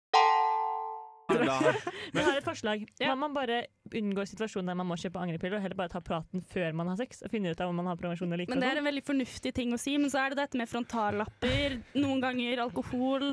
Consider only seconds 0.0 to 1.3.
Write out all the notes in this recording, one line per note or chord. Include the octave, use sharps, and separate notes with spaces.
A4 F#5 G5 A5 A#5 C6